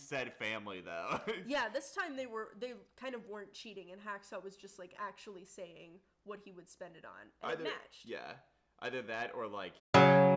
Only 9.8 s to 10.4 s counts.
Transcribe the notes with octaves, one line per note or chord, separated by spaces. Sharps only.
C#3 F#3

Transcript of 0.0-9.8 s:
said family though." yeah, this time they were they kind of weren't cheating, and Hacksaw was just like actually saying what he would spend it on, and Either it matched. yeah, either that or like